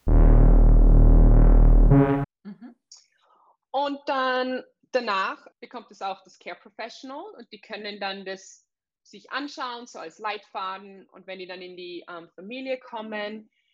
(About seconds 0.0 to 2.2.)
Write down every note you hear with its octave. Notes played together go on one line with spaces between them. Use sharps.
D#1
D#1
C#3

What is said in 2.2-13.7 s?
Mhm. Und dann danach bekommt es auch das Care Professional und die können dann das sich anschauen, so als Leitfaden. Und wenn die dann in die ähm, Familie kommen,